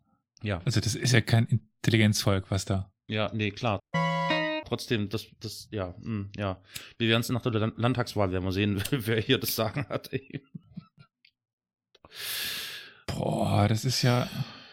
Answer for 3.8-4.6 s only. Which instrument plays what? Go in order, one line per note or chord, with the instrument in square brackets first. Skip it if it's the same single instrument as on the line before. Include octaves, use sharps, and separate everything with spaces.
[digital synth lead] E3 [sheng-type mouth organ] C#5 F5 C#6 [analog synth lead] B5
[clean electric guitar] D#4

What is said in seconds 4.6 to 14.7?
Trotzdem, das, das, ja, mh, ja. Wir werden es nach der Land- Landtagswahl werden wir sehen, wer hier das Sagen hat. Ey. Boah, das ist ja,